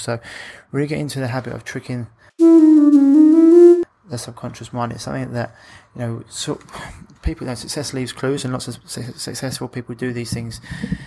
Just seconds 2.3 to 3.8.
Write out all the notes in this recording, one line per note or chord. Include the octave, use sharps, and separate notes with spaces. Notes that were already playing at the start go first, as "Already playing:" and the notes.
E4
D#4
D4
D4
C#4
D#4
E4
F4